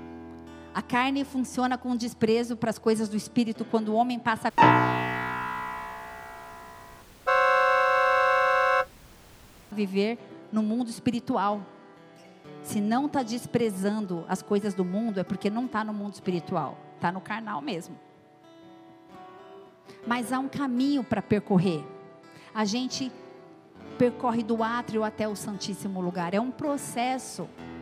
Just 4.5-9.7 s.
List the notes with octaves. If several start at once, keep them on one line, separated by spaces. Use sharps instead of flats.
B1 A5 A#5
C5 C#5 F#5 E6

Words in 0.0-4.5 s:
A carne funciona com desprezo para as coisas do espírito quando o homem passa a